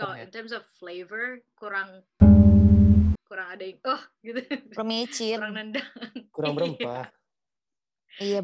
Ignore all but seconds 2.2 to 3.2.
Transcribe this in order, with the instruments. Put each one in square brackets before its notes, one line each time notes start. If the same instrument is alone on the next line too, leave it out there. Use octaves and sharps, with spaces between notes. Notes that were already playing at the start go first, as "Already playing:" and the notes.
[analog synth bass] E2 [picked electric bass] G2 G3 [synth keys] G#3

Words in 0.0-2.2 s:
kalau ya? in terms of flavor kurang